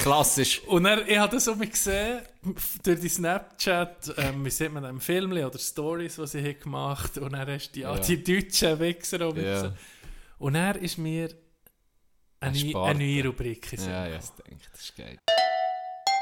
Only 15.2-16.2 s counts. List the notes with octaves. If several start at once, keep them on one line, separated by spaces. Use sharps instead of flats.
E5
F#5
G5